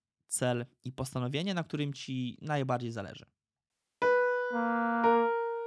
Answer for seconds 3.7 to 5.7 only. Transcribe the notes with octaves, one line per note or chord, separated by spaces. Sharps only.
B4
A#3
A#4